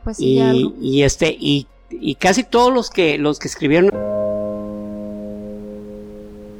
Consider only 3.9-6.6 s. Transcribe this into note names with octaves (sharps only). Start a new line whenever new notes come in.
G#2 C5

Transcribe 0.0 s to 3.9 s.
pues sí. Y, y este, y, y, casi todos los que, los que escribieron